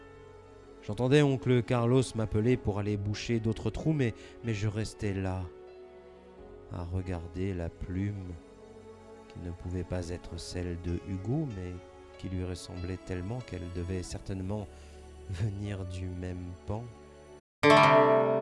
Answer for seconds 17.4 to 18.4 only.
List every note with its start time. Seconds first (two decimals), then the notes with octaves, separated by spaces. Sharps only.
17.63 D3
17.70 A3
17.77 G3
17.83 C3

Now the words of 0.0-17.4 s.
J'entendais oncle Carlos m'appeler pour aller boucher d'autres trous, mais, mais je restais là, à regarder la plume qui ne pouvait pas être celle de Hugo, mais qui lui ressemblait tellement qu'elle devait certainement venir du même pan